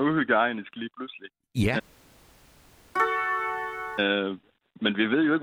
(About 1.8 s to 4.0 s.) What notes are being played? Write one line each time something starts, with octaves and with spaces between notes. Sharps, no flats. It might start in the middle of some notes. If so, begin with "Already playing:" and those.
F#4 A4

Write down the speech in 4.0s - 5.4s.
Øh, men vi ved jo ikke,